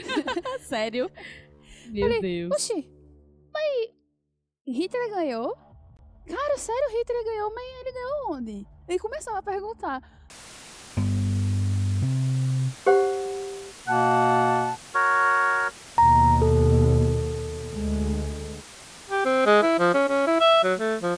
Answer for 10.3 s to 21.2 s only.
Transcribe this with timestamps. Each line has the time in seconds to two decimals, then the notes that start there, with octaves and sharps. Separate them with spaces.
10.97 G2 B3
12.02 C3
12.86 G4 C5 F#5
13.87 B2 A#3 F#5 A5
14.95 F#4 A#4 C#5
15.98 D#2 B2 A#5
16.42 A4
17.70 D2 G#3
19.10 G4
19.25 C4
19.46 G#3
19.63 E4
19.79 F3
19.94 C#4
20.09 C#4
20.27 E4
20.40 E5
20.64 F#3
20.79 A3
21.02 F3